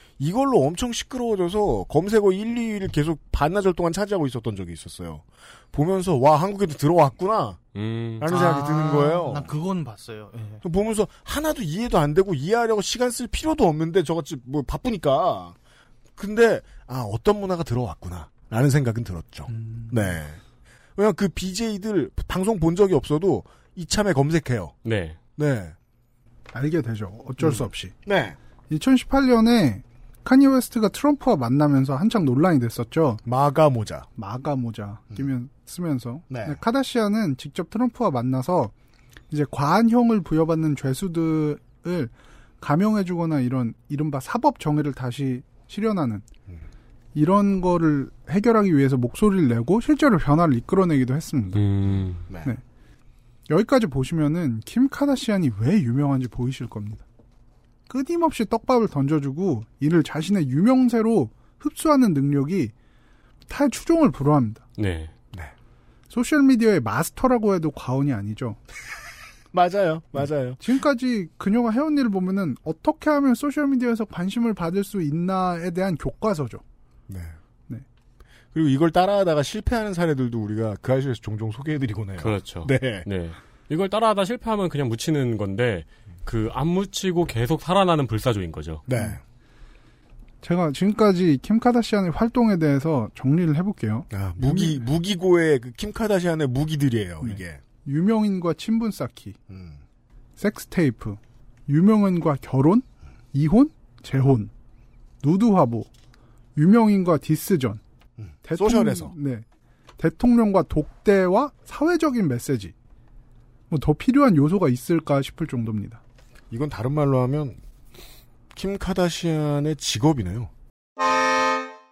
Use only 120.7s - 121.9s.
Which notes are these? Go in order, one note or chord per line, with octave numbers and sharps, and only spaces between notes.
C4 A4 D#5